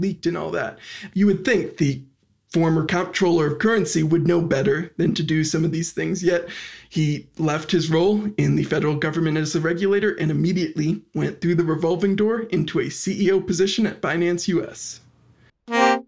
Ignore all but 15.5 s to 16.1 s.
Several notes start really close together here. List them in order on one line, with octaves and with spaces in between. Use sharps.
A#3 C4 G4